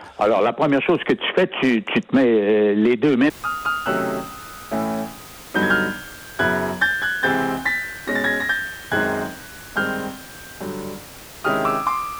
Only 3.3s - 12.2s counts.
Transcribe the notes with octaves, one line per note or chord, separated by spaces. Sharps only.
D#6 F6
D#6 F6
C3 D#3 F#3 A3 C#4 E6 F#6
A2 E3 A3 C#4 E4
G2 D3 F#3 B3 D#4 G6
G#6
F6 G6
F#2 C#3 F#3 B3 E4 F#6 G#6
G6 A6
F#6 G#6
C#2 C3 E3 G#3 C4 G6 A6
A6 B6
B2 G#3 C#4 A#6
A6
G#6 A#6
A#6
G6 A6
F#2 D#3 G#3 C4 D#4 F#6 G#6
G2 D#3 G#3 C4 F6 G6
G2 D3 F#3
C3 D#3 G#3 C#4 E4 D#6 F6
D6 E6
C6 D6